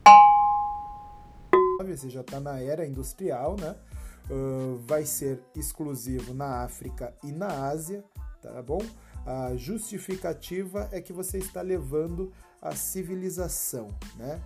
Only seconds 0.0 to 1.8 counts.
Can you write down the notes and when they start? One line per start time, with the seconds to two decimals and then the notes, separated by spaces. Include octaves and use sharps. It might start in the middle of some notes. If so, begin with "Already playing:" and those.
0.06 G#5 C6
1.53 F#4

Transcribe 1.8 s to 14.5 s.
você já está na era industrial, né? Uh, vai ser exclusivo na África e na Ásia, tá bom? A justificativa é que você está levando a civilização, né?